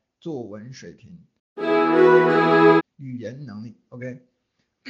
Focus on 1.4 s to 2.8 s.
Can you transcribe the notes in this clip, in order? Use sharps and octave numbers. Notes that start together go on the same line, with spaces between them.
E3 B3 E4 G#4
F#4 B4
E4 G#4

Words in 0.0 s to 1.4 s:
作文水平、